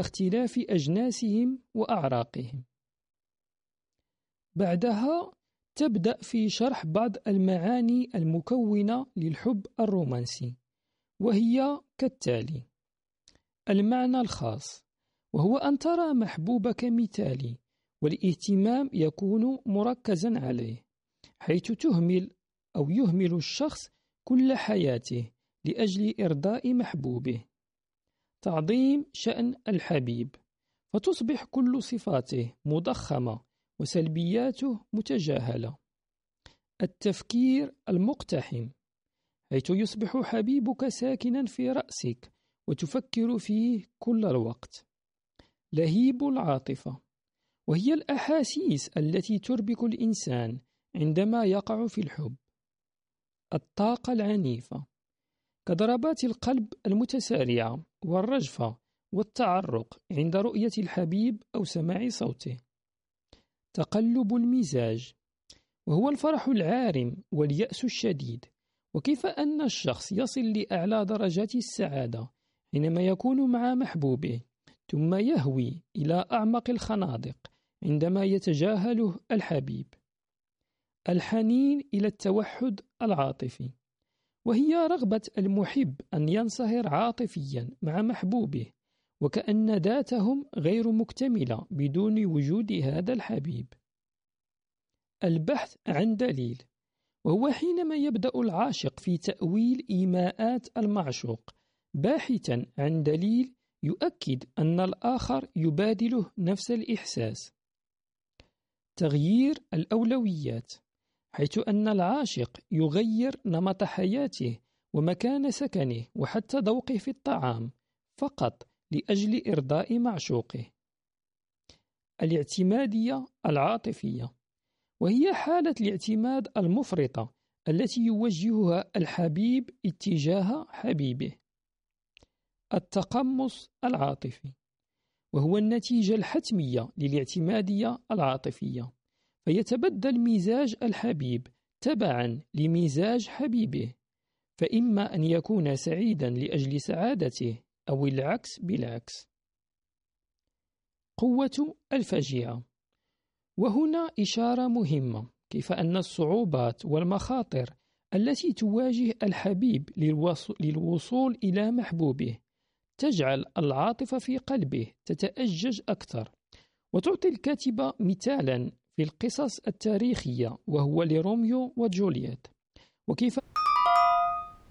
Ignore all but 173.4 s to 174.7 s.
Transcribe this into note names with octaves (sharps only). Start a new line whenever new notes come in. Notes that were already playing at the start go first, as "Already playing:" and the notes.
D#6
D6
B5
F5
D#6